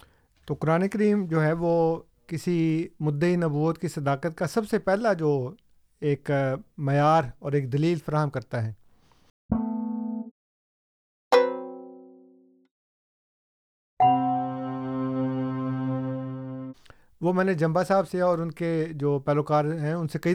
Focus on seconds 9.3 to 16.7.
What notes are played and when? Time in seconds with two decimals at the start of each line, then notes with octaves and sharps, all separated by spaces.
9.52 A3 B3
11.32 F#3 C4 B4
14.00 C3 C4 F#5 B5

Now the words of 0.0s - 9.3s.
تو قرآن کریم جو ہے وہ کسی مدعی نبوت کی صداقت کا سب سے پہلا جو ایک معیار اور ایک دلیل فراہم کرتا ہے۔